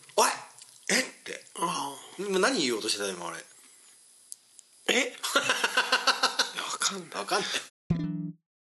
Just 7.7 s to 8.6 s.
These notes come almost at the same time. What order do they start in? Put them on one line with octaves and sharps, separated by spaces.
E3 B3 D4 F#3